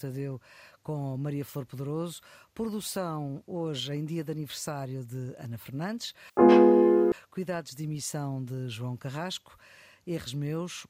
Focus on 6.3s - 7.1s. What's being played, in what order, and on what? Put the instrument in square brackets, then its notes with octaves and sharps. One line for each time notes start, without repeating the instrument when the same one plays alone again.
[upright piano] G#3 B3 F4 G#4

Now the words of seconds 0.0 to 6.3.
Tadeu com Maria Flor Poderoso. Produção hoje em dia de aniversário de Ana Fernandes.